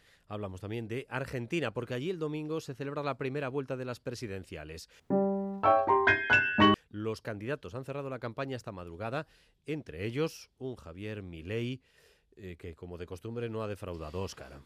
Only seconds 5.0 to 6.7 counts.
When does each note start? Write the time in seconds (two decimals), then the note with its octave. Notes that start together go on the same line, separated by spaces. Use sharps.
5.10 G3
5.63 C#5 E5 G5 C#6 E6
5.87 G4 A#5 C6
6.07 G6 G#6 A#6 C7 D#7
6.30 F#6 G#6 E7
6.58 G#2 D#4 G4 C#6 A#6 F#7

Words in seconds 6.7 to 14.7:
Los candidatos han cerrado la campaña esta madrugada, entre ellos un Javier Milei eh, que como de costumbre no ha defraudado Óscar.